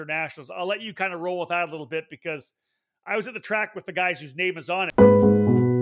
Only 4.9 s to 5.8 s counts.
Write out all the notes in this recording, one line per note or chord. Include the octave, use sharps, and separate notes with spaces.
G#2 B4
G#2
B2